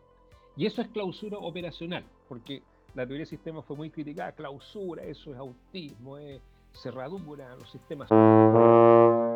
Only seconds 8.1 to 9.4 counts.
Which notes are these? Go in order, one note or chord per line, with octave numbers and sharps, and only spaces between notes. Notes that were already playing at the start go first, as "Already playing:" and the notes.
Already playing: A2
A#2